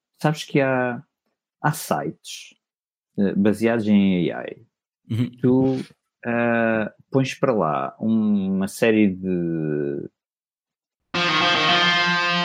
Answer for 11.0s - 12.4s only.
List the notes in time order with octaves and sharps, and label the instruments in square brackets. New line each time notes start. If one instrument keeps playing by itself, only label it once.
[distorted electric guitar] F3
D#3
F3
D#3
F3